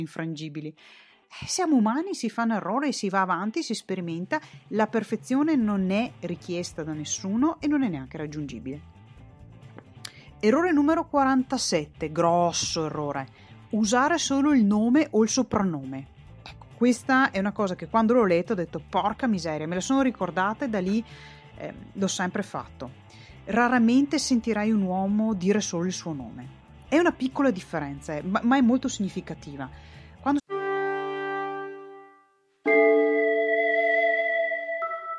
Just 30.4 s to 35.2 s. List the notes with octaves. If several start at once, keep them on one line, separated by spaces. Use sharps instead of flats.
D3 G4
D4 A4 E5 C7
E6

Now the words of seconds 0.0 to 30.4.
infrangibili. Eh, siamo umani, si fanno errori, si va avanti, si sperimenta, la perfezione non è richiesta da nessuno e non è neanche raggiungibile. Errore numero 47, grosso errore, usare solo il nome o il soprannome. Ecco, questa è una cosa che quando l'ho letto ho detto porca miseria, me la sono ricordata e da lì eh, l'ho sempre fatto. Raramente sentirai un uomo dire solo il suo nome. È una piccola differenza, eh, ma è molto significativa quando